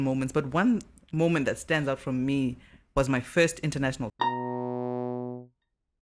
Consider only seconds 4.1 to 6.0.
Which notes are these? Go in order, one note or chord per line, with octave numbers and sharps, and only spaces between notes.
B2 A#5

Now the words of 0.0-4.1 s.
moments, but one moment that stands out from me was my first international